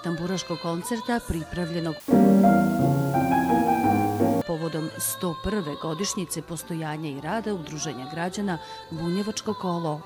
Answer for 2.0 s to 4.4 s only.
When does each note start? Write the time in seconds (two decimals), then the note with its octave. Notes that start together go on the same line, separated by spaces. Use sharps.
2.08 G3 A#3 C#4
2.43 E2 F5
2.79 C#3 F3
3.14 F2 G5
3.31 G#5
3.49 E3 A#3 G#5
3.67 G5
3.84 G#2 G5
4.20 F3 A#3 C#4